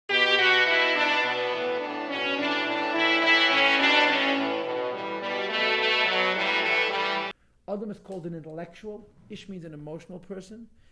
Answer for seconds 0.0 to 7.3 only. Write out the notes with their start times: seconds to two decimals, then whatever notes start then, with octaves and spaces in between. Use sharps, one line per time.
0.10 B2 G4
0.39 B2 F#4
0.67 B2 E4
0.96 B2 D4
1.23 B2 B3
1.52 A2 E3
1.80 A2 E3 D4
2.09 B2 C#4
2.37 A2 E3 D4
2.65 A2 E3 D4
2.94 A2 E3 E4
3.22 A2 E3 E4
3.51 A2 E3 C#4
3.79 B2 D4
4.07 A2 E3 C#4
4.36 A2 E3
4.64 B2
4.92 A2 G3
4.97 E3
5.21 B2 G3
5.49 B2 A3
5.77 B2 A3
6.05 B2 F#3
6.34 A2 E3 G3
6.63 A2 E3 A3
6.90 A2 E3 G3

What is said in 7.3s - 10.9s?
Adam is called an intellectual. Ish means an emotional person.